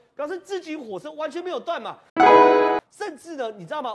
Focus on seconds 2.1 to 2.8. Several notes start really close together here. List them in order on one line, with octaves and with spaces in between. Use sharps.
E4 F#5 G#4 B4 D#4